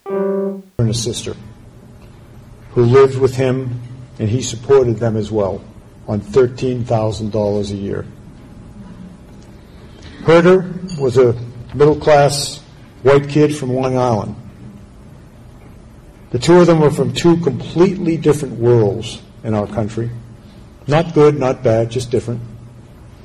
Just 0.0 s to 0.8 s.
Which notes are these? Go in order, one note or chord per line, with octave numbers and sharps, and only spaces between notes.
F#3 G3 G4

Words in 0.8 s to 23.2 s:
and a sister who lived with him and he supported them as well on $13,000 a year. Haerter was a middle class white kid from Long Island. The two of them were from two completely different worlds in our country. Not good, not bad, just different.